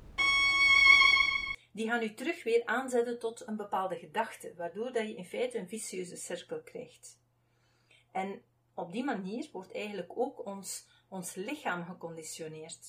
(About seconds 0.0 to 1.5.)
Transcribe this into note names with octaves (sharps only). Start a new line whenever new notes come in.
C#6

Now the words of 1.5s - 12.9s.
die gaan u terug weer aanzetten tot een bepaalde gedachte, waardoor dat je in feite een vicieuze cirkel krijgt. En op die manier wordt eigenlijk ook ons, ons lichaam geconditioneerd.